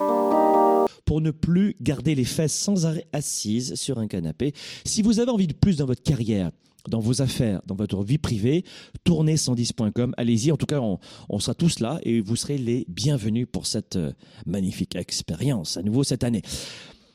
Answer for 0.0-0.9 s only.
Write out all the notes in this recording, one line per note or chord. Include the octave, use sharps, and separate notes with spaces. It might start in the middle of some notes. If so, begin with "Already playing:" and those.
Already playing: G3 D4
A#3
D#4 G4
A#3